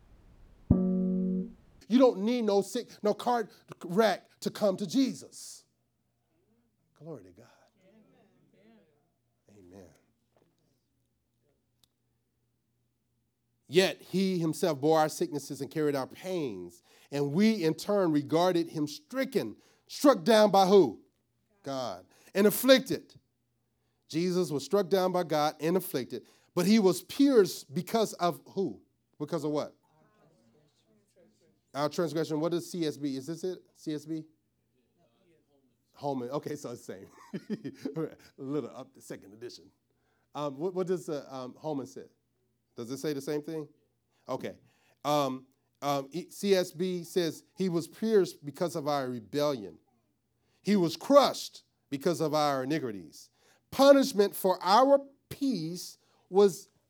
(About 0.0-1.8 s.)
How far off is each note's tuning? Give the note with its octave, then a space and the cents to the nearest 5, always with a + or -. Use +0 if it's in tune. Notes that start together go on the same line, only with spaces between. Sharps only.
F#3 +0 A#3 +0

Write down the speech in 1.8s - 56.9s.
You don't need no sick, no car wreck to come to Jesus. Glory to God. Amen. Yet he himself bore our sicknesses and carried our pains, and we in turn regarded him stricken, struck down by who? God and afflicted. Jesus was struck down by God and afflicted, but he was pierced because of who? Because of what? Our transgression. What is CSB? Is this it? CSB? Holman. Okay, so it's the same. a little up the second edition. Um, what, what, does uh, um, Holman say? Does it say the same thing? Okay. Um, um CSB says he was pierced because of our rebellion. He was crushed because of our iniquities. Punishment for our peace was